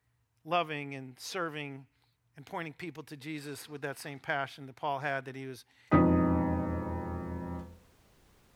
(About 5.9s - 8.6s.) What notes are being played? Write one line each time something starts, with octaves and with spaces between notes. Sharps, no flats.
E1 F2 D#4 D#6 B6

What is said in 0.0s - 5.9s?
loving and serving and pointing people to Jesus with that same passion that Paul had that he was